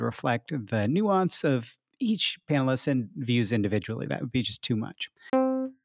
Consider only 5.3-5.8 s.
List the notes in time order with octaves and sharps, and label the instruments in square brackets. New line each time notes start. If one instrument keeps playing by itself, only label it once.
[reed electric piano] C4